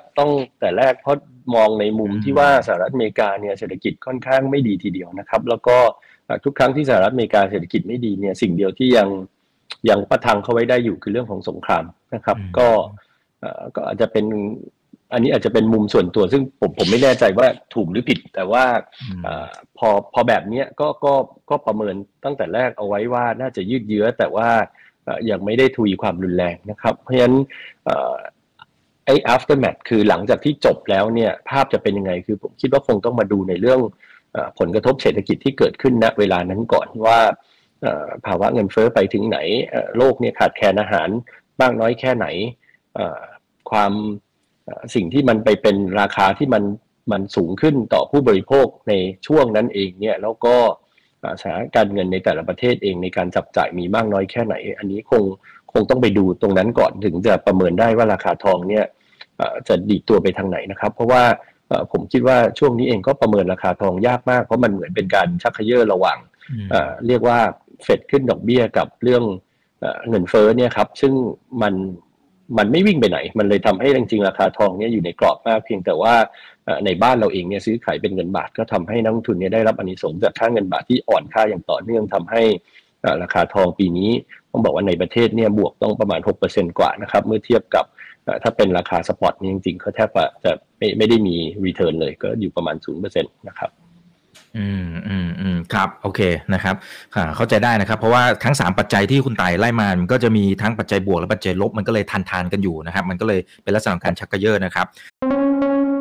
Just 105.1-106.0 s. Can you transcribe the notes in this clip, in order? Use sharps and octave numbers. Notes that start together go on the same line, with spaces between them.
C4
C#4
C#4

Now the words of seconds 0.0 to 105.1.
ต้องแต่แรกเพราะมองในมุมที่ว่าสหรัฐอเมริกาเนี่ยเศรษฐกิจค่อนข้างไม่ดีทีเดียวนะครับ แล้วก็ทุกครั้งที่สหรัฐอเมริกาเศรษฐกิจไม่ดีเนี่ยสิ่งเดียวที่ยังยังประทังเขาไว้ได้อยู่คือเรื่องของสงครามนะครับ ก็ก็อาจจะเป็นอันนี้อาจจะเป็นมุมส่วนตัว ซึ่งผมผมไม่แน่ใจว่าถูกหรือผิด แต่ว่าอพอพอแบบนี้ก็ก็ก็ประเมินตั้งแต่แรกเอาไว้ว่าน่าจะยืดเยื้อแต่ว่ายังไม่ได้ทวีความรุนแรงนะครับ เพราะฉะนั้น ไอ้ aftermath คือหลังจากที่จบแล้วเนี่ยภาพจะเป็นยังไงคือผมคิดว่าคงต้องมาดูในเรื่อง ผลกระทบเศรษฐกิจที่เกิดขึ้นณเวลานั้นก่อนว่าภาวะเงินเฟ้อไปถึงไหนโลกเนี่ยขาดแคลนอาหารบ้างน้อยแค่ไหนความสิ่งที่มันไปเป็นราคาที่มันมันสูงขึ้นต่อผู้บริโภคในช่วงนั้นเองเนี่ยแล้วก็สถานการเงินในแต่ละประเทศเองในการจับจ่ายมีมากน้อยแค่ไหน อันนี้คงคงต้องไปดูตรงนั้นก่อนถึงจะประเมินได้ว่าราคาทองเนี่ยจะดีตัวไปทางไหนนะครับ เพราะว่าผมคิดว่าช่วงนี้เองก็ประเมินราคาทองยากมาก เพราะมันเหมือนเป็นการชักเขย่อระหว่างเรียกว่าเฟดขึ้นดอกเบี้ยกับเรื่องเงินเฟ้อเนี่ยครับซึ่งมันมันไม่วิ่งไปไหน มันเลยทำให้จริงๆราคาทองเนี่ยอยู่ในกรอบมากเพียงแต่ว่าในบ้านเราเองเนี่ยซื้อขายเป็นเงินบาทก็ทำให้นักลงทุนเนี่ยได้รับอานิสงส์จากค่าเงินบาทที่อ่อนค่าอย่างต่อเนื่องทำให้ราคาทองปีนี้ ต้องบอกว่าในประเทศเนี่ยบวกต้องประมาณ 6%กว่านะครับเมื่อเทียบกับ ถ้าเป็นราคา spot นี่จริงๆเขาแทบ จะไม่ไม่ได้มี return เลยก็อยู่ประมาณ0%นะครับ อืมอืมอืมครับโอเคนะครับค่ะเข้าใจได้นะครับ เพราะว่าทั้งสามปัจจัยที่คุณไต่ไล่มามันก็จะมีทั้งปัจจัยบวกและปัจจัยลบมันก็เลยทันทานกันอยู่นะครับ มันก็เลยเป็นลักษณะการชักกระเยอะนะครับ